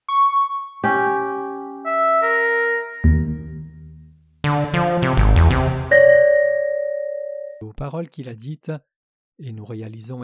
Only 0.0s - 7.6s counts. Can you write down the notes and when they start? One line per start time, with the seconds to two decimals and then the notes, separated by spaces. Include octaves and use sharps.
0.08 C#6
0.84 C#4 G4
1.86 E5
2.22 A#4
3.04 D#2
4.44 D3
4.74 F3
5.02 C3
5.17 G#1
5.36 E2
5.50 C3
5.91 C#5 D5 A#6